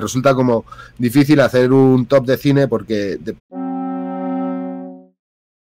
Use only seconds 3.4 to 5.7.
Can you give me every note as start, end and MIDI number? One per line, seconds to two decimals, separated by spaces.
3.52 5.07 54
3.52 5.07 60